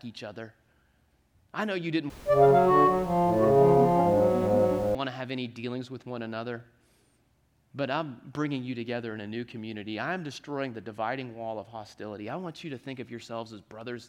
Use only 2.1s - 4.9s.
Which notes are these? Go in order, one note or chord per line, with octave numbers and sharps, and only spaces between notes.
C#3 D5
F5
F#3
F5
D3 F#4
F#3
F3
A2
C#3 F#4
F3 A3
F3 B3
G#2 C#4
F#3 D4
G#2 B3
F#3 B3
G#2 D4